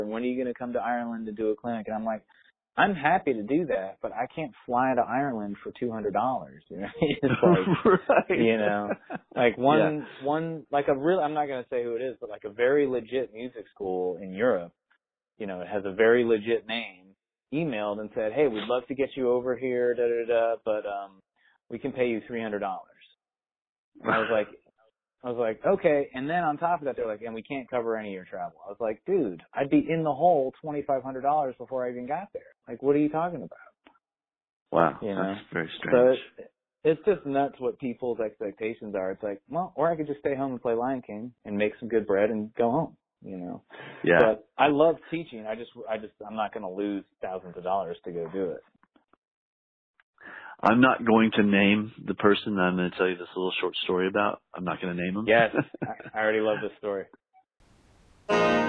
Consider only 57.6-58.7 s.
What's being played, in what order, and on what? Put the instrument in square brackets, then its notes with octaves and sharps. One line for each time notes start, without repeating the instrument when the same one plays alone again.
[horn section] A#2 F3 G#3 D#4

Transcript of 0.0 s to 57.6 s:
And when are you gonna come to Ireland to do a clinic? And I'm like, I'm happy to do that, but I can't fly to Ireland for two hundred dollars. You know, like right. you know, like one one like a real I'm not gonna say who it is, but like a very legit music school in Europe, you know, it has a very legit name, emailed and said, Hey, we'd love to get you over here, da da da, but um we can pay you three hundred dollars. And I was like I was like, okay, and then on top of that they're like, and we can't cover any of your travel. I was like, dude, I'd be in the hole twenty five hundred dollars before I even got there. Like what are you talking about? wow, You know, that's very So strange. it's, it's just nuts what people's expectations are. It's like, well, or I could just stay home and play Lion King and make some good bread and go home. you know. Yeah. But I love teaching. I just, I just, I'm not going to lose thousands of dollars to go do it. I'm not going to name the person that I'm going to tell you this little short story about. I'm not going to name him. Yes, I, I already love this story.